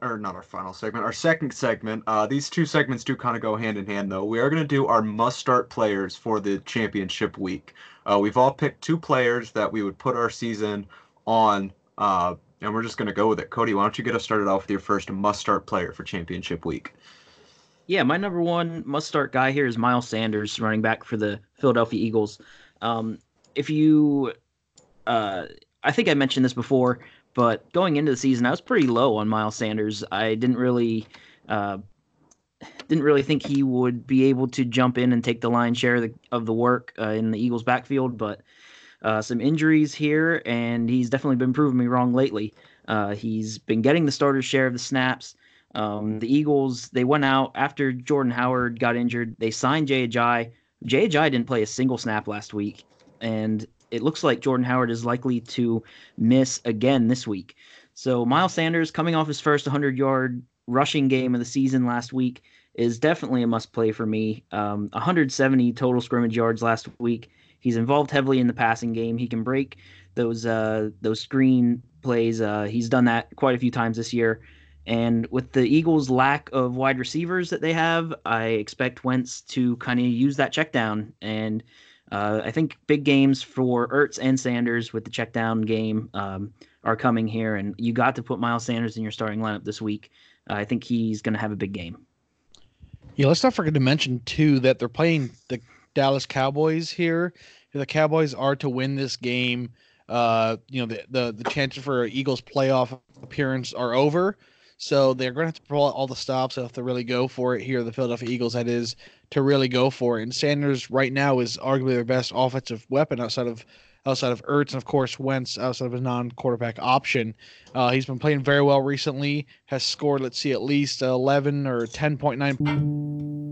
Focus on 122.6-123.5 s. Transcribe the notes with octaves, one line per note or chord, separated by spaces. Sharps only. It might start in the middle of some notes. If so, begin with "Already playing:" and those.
Already playing: D3
D3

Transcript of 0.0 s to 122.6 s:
or not our final segment, our second segment, uh, these two segments do kind of go hand in hand, though. We are going to do our must start players for the championship week. Uh, we've all picked two players that we would put our season on uh, and we're just going to go with it. Cody, why don't you get us started off with your first must start player for championship week? Yeah, my number one must start guy here is Miles Sanders, running back for the Philadelphia Eagles. Um, if you, uh, I think I mentioned this before, but going into the season, I was pretty low on Miles Sanders. I didn't really, uh, didn't really think he would be able to jump in and take the lion's share of the, of the work uh, in the Eagles' backfield, but uh, some injuries here, and he's definitely been proving me wrong lately. Uh, he's been getting the starter share of the snaps. Um, the Eagles they went out after Jordan Howard got injured. They signed. Jay Ajayi didn't play a single snap last week, and it looks like Jordan Howard is likely to miss again this week. So Miles Sanders coming off his first 100 yard rushing game of the season last week is definitely a must play for me. Um, 170 total scrimmage yards last week. He's involved heavily in the passing game. He can break those uh, those screen plays. Uh, he's done that quite a few times this year. And with the Eagles' lack of wide receivers that they have, I expect Wentz to kind of use that check down. And uh, I think big games for Ertz and Sanders with the check down game um, are coming here. And you got to put Miles Sanders in your starting lineup this week. Uh, I think he's going to have a big game. Yeah, let's not forget to mention, too, that they're playing the Dallas Cowboys here. If the Cowboys are to win this game, uh, you know, the, the, the chances for Eagles playoff appearance are over. So they're going to have to pull out all the stops. They have to really go for it here. The Philadelphia Eagles, that is, to really go for it. And Sanders right now is arguably their best offensive weapon outside of outside of Ertz and of course Wentz outside of his non-quarterback option. Uh, he's been playing very well recently. Has scored, let's see, at least 11 or 10.9